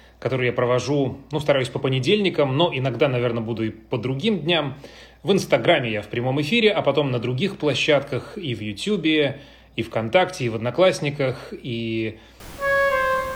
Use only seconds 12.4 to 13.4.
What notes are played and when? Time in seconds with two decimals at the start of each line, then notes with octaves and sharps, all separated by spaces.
12.60 C#5
12.91 C5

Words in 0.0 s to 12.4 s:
который я провожу, ну, стараюсь по понедельникам, но иногда, наверное, буду и по другим дням. В Инстаграме я в прямом эфире, а потом на других площадках и в Ютьюбе, и ВКонтакте, и в Одноклассниках, и